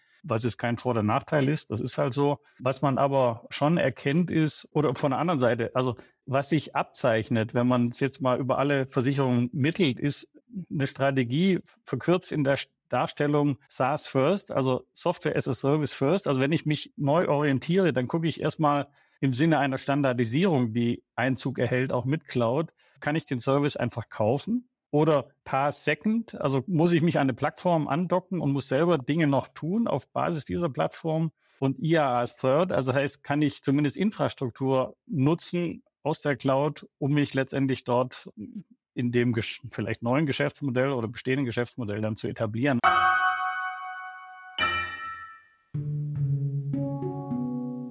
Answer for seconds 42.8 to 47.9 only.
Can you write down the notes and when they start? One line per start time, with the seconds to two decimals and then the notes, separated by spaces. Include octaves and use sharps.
42.84 F#5 C#6 D#6 E6 F#6 G6
44.58 E6 A6 A#6 D7 F#7
45.74 D3
46.16 C#3
46.73 C#4
47.02 F#4
47.31 B3